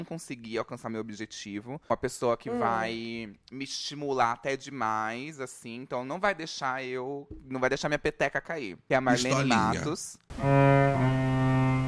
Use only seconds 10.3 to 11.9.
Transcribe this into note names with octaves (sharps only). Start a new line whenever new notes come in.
C#3
C3